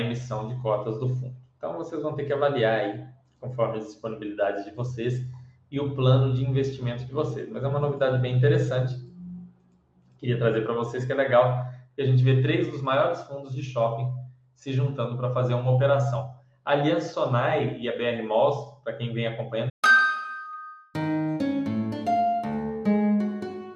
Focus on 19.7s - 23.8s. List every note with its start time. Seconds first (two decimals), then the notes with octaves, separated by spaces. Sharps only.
19.84 D#6 G6
20.95 D#3
21.40 C#4
21.66 A2
21.92 D4
22.06 F5
22.43 D2
22.85 G#3
23.20 F#4
23.42 F#4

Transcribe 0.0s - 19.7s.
emissão de cotas do fundo. Então, vocês vão ter que avaliar aí, conforme as disponibilidades de vocês, e o plano de investimento de vocês. Mas é uma novidade bem interessante. Queria trazer para vocês que é legal que a gente vê três dos maiores fundos de shopping se juntando para fazer uma operação. A Aliança Sonai e a BR Malls, para quem vem acompanhando,